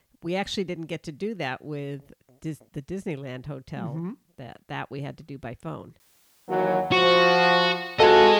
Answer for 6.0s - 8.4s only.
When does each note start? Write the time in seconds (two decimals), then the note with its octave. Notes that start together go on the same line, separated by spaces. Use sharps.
6.49 D#2 E3 F#3
6.92 F3 F#4
8.00 C3 F4 F#4 G#4 A4 D#5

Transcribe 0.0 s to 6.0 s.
we actually didn't get to do that with Dis- the Disneyland hotel. Mm-hmm. That that we had to do by phone.